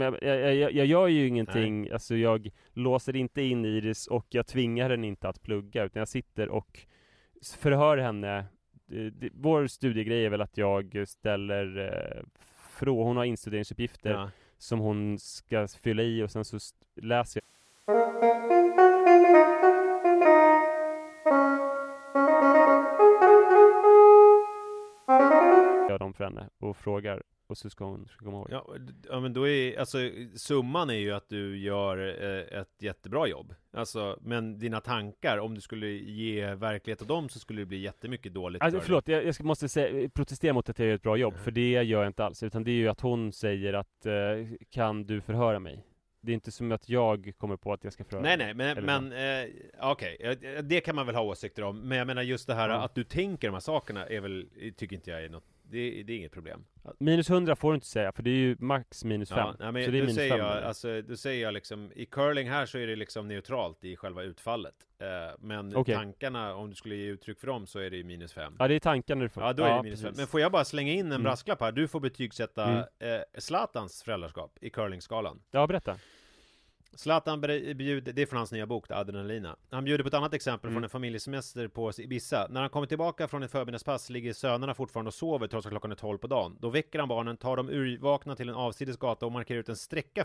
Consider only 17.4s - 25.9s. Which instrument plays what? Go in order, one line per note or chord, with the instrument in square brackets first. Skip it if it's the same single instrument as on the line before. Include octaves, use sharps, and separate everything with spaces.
[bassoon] G#3
A#3
A#3
F4
F#4
F4
F4
D#4
F#4
F4
F4
D#4
D#4
C#4
C#4
D#4
C#4
D#4
C#4
G#4
F#4
G#4
F#4
G#4
G#4
C4
C#4
D#4
F4
F#4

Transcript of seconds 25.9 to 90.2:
jag dem för henne och frågar och så ska hon ska komma ihåg. Ja, ja men då är, alltså summan är ju att du gör eh, ett jättebra jobb Alltså, men dina tankar, om du skulle ge verklighet åt dem så skulle det bli jättemycket dåligt Alltså, för förlåt, jag, jag ska, måste säga, protestera mot att jag gör ett bra jobb, för det gör jag inte alls. Utan det är ju att hon säger att eh, kan du förhöra mig? Det är inte som att jag kommer på att jag ska förhöra Nej nej, men, men eh, okej, eh, det kan man väl ha åsikter om. Men jag menar just det här Ja. att du tänker de här sakerna är väl, tycker inte jag är något Det, det är inget problem Minus 100 får du inte säga, för det är ju max minus 5. Ja, nej, så det är minus säger 5. jag, alltså, då säger jag liksom I curling här så är det liksom neutralt i själva utfallet eh, Men Okej. tankarna, om du skulle ge uttryck för dem så är det ju minus 5 Ja, det är tankarna du får. Ja, då är det minus 5 precis. Men får jag bara slänga in en Mm. brasklapp här? Du får betygsätta Mm. eh, Zlatans föräldraskap i curlingskalan Ja, berätta. Zlatan bjuder, det är från hans nya bok, Adrenalina. Han bjuder på ett annat exempel Mm. från en familjesemester på Ibiza. När han kommer tillbaka från ett förmiddagspass ligger sönerna fortfarande och sover trots att klockan är 12 på dagen. Då väcker han barnen, tar dem urvakna till en avsides gata och markerar ut en sträcka